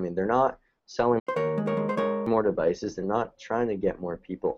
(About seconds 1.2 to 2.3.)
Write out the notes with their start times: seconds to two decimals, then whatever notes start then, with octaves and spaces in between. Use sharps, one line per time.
1.28 C5
1.36 D#2 A#4 C#5
1.58 G#3
1.67 A#4 C#5
1.77 G#3
1.89 C5
1.97 G#3 A#4 C#5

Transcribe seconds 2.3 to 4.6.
more devices. They're not trying to get more people